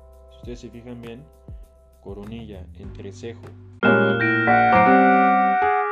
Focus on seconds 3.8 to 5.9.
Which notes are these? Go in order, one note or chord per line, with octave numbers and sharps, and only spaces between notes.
A#2 G3 G#3 A#3 C#4 F6 F#6 E7
A2 G6 A#6 D7
A#1 F#5 B6
F#2 A2 C5 A#5 D6 A#6 C7 D7
G3 C4 C#4 G4
G#4